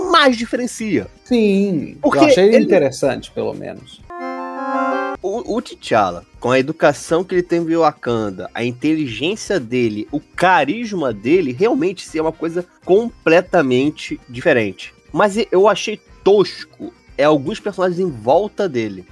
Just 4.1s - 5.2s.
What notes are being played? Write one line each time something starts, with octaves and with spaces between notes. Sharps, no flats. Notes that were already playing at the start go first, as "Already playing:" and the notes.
Already playing: F4
C4 C6
A5
C#4 G#5
F5
G4 C5